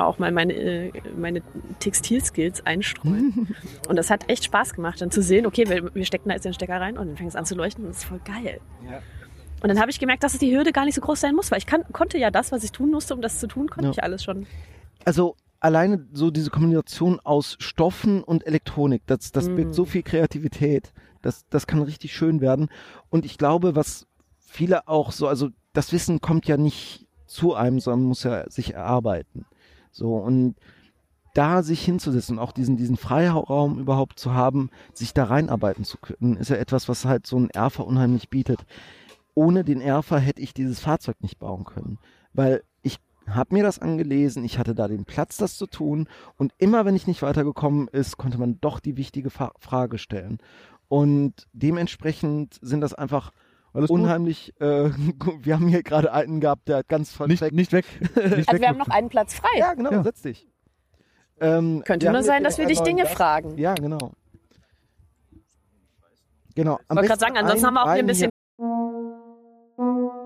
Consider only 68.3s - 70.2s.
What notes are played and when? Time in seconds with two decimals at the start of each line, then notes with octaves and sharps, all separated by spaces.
68.61 A#3
69.79 B3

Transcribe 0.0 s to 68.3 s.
auch mal meine, äh, meine Textilskills einstreuen. und das hat echt Spaß gemacht, dann zu sehen, okay, wir, wir stecken da jetzt den Stecker rein und dann fängt es an zu leuchten und das ist voll geil. Ja. Und dann habe ich gemerkt, dass die Hürde gar nicht so groß sein muss, weil ich kann, konnte ja das, was ich tun musste, um das zu tun, konnte Ja. ich alles schon. Also alleine so diese Kombination aus Stoffen und Elektronik, das, das Mm. birgt so viel Kreativität. Das, das kann richtig schön werden. Und ich glaube, was viele auch so, also das Wissen kommt ja nicht zu einem, sondern muss ja sich erarbeiten. So und da sich hinzusetzen, auch diesen, diesen Freiraum überhaupt zu haben, sich da reinarbeiten zu können, ist ja etwas, was halt so ein Erfa unheimlich bietet. ohne den Erfer hätte ich dieses Fahrzeug nicht bauen können, weil habe mir das angelesen, ich hatte da den Platz, das zu tun und immer wenn ich nicht weitergekommen ist, konnte man doch die wichtige Fa Frage stellen. Und dementsprechend sind das einfach Alles unheimlich, äh, wir haben hier gerade einen gehabt, der hat ganz Nicht, nicht weg. Nicht Also wir haben noch einen Platz frei. ja, genau, Ja. setz dich. Ähm, Könnte wir nur sein, dass wir dich Dinge Gast. fragen. Ja, genau. Genau. Ich wollte gerade sagen, ansonsten haben wir auch hier ein bisschen